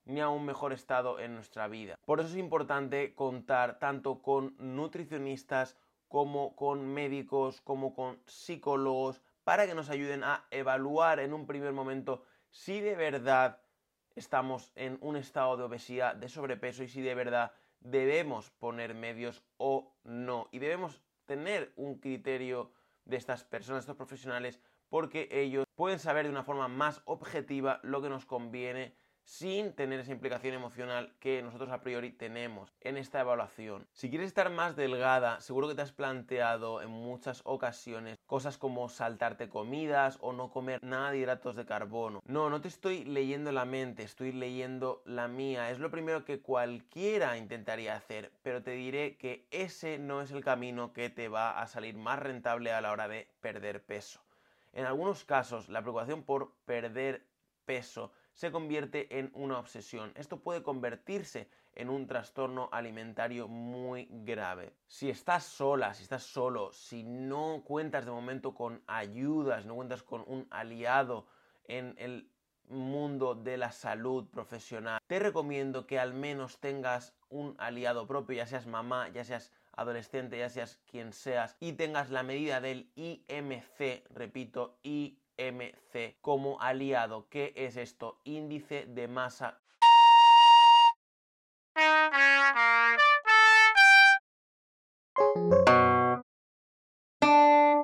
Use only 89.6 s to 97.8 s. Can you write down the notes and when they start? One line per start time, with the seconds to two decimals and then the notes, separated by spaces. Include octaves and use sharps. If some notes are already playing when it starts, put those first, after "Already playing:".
89.81 A#5
91.77 D#4
92.13 C#4
92.55 A#3
92.98 D5
93.26 A4
93.76 G5
95.16 G#4 C#5 C6
95.35 F3 G#4
95.50 F#2 C5 C#5
95.67 B2
97.22 D4